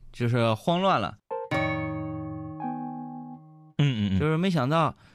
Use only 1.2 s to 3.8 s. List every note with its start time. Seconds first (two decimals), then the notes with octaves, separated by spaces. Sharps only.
1.31 A#4 C5 A5
1.51 F2 A2 D#3 C#5
2.60 B3 G5 G#5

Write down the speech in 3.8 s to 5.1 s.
嗯嗯嗯就是没想到